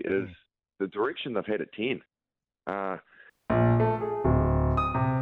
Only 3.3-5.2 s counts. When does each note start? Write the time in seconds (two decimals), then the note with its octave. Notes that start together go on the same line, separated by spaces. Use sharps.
3.50 A#1
3.80 A3
4.01 G#4
4.24 D1
4.77 D#6
4.95 C3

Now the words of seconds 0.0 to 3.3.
is mm. the direction they've had at 10. Uh,